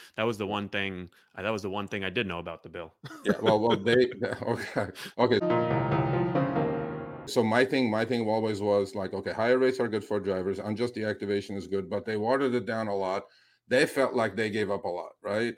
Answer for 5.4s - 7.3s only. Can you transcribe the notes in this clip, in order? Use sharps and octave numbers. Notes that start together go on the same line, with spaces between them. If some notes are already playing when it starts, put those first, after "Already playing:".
Already playing: F3 D#4
A#2
C2
C2
F3
C#3 C4
D#2 A#3